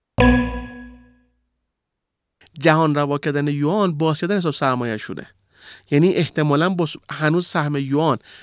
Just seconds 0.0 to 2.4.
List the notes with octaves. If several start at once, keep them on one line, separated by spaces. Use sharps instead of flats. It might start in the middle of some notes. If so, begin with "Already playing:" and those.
A#1 B3 G#6